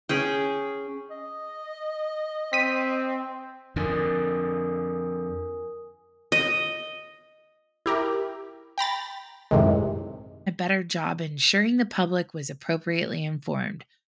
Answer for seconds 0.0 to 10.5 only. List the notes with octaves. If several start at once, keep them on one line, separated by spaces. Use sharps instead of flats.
C#4 G#4 G5
D#5
C4 B6 D#7
F2 D3 A#4 G#5 D#6
D#5
E4 G4 A#4
G5 A#5 B5 A6
F#2 A2 C3 D#3 G#3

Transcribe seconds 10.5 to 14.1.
a better job ensuring the public was appropriately informed.